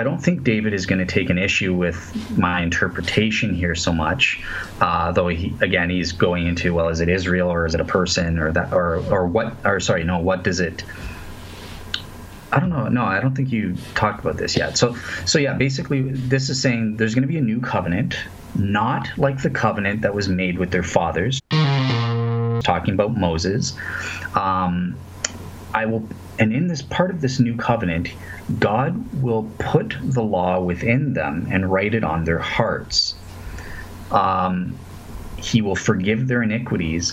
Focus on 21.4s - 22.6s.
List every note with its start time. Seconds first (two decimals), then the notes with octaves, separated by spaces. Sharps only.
21.52 D#3
21.64 C#3
21.78 C3
21.90 A#2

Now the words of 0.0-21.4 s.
don't think David is going to take an issue with my interpretation here so much, uh, though he, again, he's going into, well, is it Israel or is it a person or that, or, or what, or sorry, no, what does it, I don't know. No, I don't think you talked about this yet. So, so yeah, basically, this is saying there's going to be a new covenant, not like the covenant that was made with their fathers,